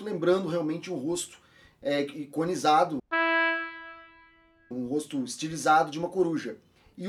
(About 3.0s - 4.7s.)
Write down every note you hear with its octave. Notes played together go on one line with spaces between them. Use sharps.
E4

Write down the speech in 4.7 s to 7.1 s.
um rosto estilizado de uma coruja. E